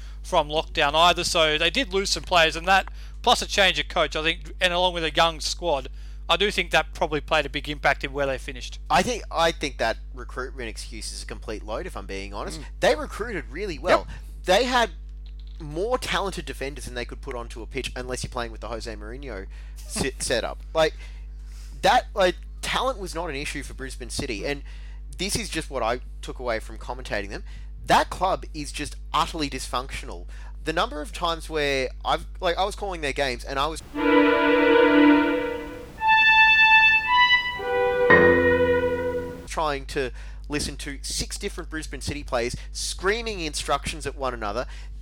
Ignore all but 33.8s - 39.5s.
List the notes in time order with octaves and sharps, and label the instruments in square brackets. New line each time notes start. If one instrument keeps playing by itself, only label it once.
[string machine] D4 E4 A#4 B4
[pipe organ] A5
B5
[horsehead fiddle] G4 B4
[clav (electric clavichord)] F2 [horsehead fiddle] B4 [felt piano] A#6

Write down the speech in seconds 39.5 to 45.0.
trying to listen to six different Brisbane City players screaming instructions at one another.